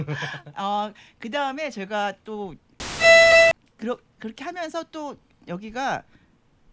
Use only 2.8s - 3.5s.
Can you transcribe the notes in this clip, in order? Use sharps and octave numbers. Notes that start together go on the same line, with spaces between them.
E5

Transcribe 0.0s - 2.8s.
어, 그 다음에 제가 또